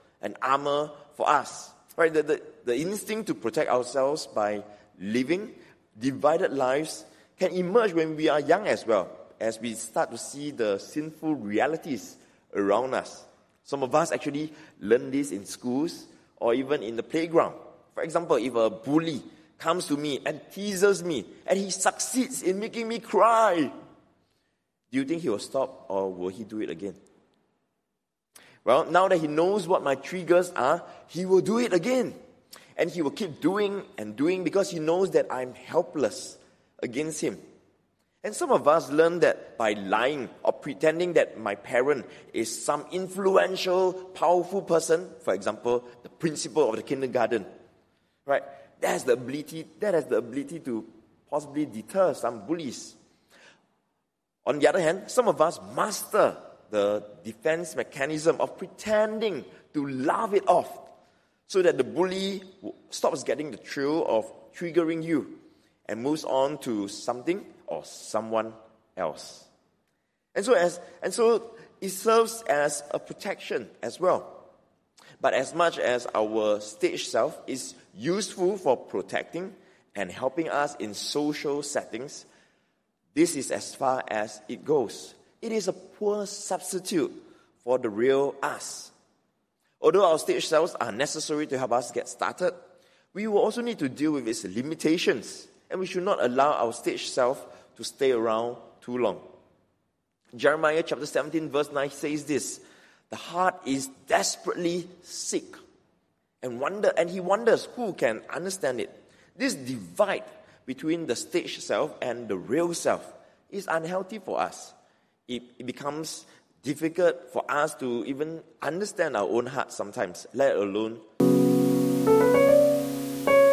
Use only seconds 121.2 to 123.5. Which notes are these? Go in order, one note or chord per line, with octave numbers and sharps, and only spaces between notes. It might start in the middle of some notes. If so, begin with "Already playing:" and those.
Already playing: C#3 F#3 B3
A4
B4
C#5
D5
C#5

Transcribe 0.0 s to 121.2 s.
an armor for us. Right? The, the, the instinct to protect ourselves by living divided lives can emerge when we are young as well, as we start to see the sinful realities around us. Some of us actually learn this in schools or even in the playground. For example, if a bully comes to me and teases me and he succeeds in making me cry, do you think he will stop or will he do it again? Well, now that he knows what my triggers are, he will do it again. And he will keep doing and doing because he knows that I'm helpless against him. And some of us learn that by lying or pretending that my parent is some influential, powerful person, for example, the principal of the kindergarten, right? That has the ability, that has the ability to possibly deter some bullies. On the other hand, some of us master the defense mechanism of pretending to laugh it off so that the bully stops getting the thrill of triggering you and moves on to something or someone else. And so, as, and so it serves as a protection as well. But as much as our stage self is useful for protecting and helping us in social settings, this is as far as it goes. It is a poor substitute for the real us. Although our stage selves are necessary to help us get started, we will also need to deal with its limitations and we should not allow our stage self to stay around too long. Jeremiah chapter 17 verse 9 says this, the heart is desperately sick and wonder, and he wonders who can understand it. This divide between the stage self and the real self is unhealthy for us. It, it becomes difficult for us to even understand our own heart sometimes, let alone